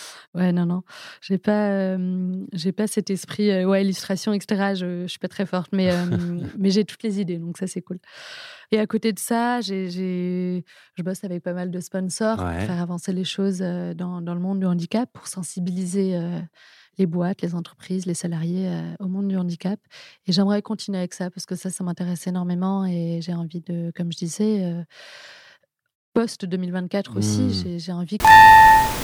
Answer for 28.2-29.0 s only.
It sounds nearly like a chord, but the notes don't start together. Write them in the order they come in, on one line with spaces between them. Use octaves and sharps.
A5 A6 A#6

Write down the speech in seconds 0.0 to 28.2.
Ouais, non, non. J'ai pas, euh, j'ai pas cet esprit, ouais, illustration, etc. Je, je suis pas très forte, mais, mais j'ai toutes les idées, donc ça, c'est cool. Et à côté de ça, j'ai, je bosse avec pas mal de sponsors Ouais. pour faire avancer les choses dans, dans le monde du handicap, pour sensibiliser les boîtes, les entreprises, les salariés euh, au monde du handicap. Et j'aimerais continuer avec ça parce que ça, ça m'intéresse énormément et j'ai envie de, comme je disais, euh, post 2024 aussi, Mm. j'ai, envie